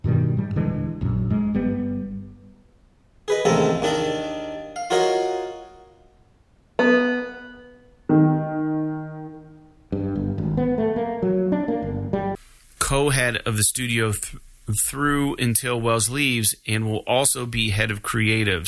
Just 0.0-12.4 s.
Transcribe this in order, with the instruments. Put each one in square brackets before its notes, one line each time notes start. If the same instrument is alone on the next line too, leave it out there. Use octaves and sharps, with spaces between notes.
[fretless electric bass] G2 B2 D#3 G3
G#2 G3
D#1 D3 E3 G#3
A#1 F#2
G#2 G#3
G1 G3 B3
[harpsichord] G#4 B4 D#5
A1 D#2 C3 G#3 A4 A#5
D#2 D#3 D4 D5 D#5
F5
F4 F#4 A#4 C#5 D#5 F5
[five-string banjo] B3
[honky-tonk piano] D#3
[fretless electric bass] G2
G1
G#1
B3
A3
A#3
F#3
D4
A#3
G1
G3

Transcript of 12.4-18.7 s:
co-head of the studio th- through until Wells leaves, and will also be head of creative.